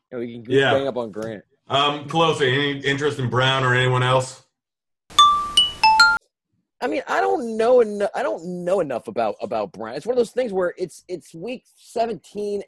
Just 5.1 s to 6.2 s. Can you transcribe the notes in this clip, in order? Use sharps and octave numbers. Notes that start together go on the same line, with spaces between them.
D6
F#7
A5
F6